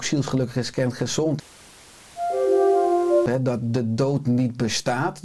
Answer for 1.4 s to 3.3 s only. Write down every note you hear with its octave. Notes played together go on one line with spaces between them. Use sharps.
F5
G4 C5
F4
F5
F4
D5